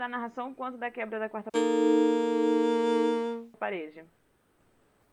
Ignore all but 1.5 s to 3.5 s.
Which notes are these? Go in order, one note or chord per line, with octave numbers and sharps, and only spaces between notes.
A#3 D#4 A4